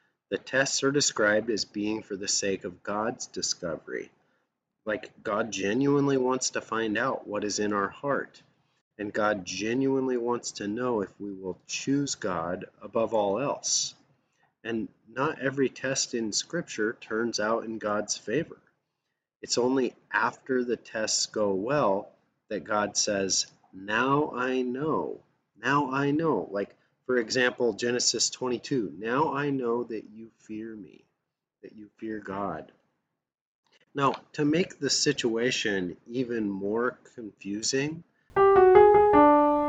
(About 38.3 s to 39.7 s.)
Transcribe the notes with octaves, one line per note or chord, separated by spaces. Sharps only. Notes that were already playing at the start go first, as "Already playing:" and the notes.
G4
F#4
G#4
G#4
D4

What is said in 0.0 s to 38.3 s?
The tests are described as being for the sake of God's discovery. Like God genuinely wants to find out what is in our heart. And God genuinely wants to know if we will choose God above all else. And not every test in Scripture turns out in God's favor. It's only after the tests go well that God says, now I know. Now I know. Like, for example, Genesis 22. Now I know that you fear me, that you fear God. Now, to make the situation even more confusing,